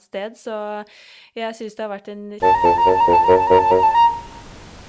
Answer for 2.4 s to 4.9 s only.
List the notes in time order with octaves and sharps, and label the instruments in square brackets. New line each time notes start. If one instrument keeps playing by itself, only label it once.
[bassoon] F#2 [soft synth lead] A5
[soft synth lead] A#5
[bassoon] F2 [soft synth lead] A5
[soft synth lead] A#5
[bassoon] F#2
[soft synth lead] A5
A#5
[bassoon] F2
[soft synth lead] A5
[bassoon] F#2 [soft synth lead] A#5
[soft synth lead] A5
[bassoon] F#2 [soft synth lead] A#5
[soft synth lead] A5
[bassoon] F#2 [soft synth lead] A#5
[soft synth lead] A5
A#5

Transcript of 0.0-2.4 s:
sted. Så jag syns det har varit en